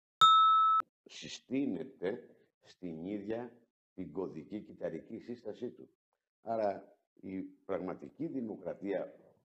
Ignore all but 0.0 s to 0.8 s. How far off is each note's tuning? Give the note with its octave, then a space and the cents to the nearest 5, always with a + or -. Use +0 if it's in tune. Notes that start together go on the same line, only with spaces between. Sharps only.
E6 -20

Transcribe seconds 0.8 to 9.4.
συστήνεται στην ίδια την κωδική κυταρική σύστασή του. Άρα η πραγματική δημοκρατία,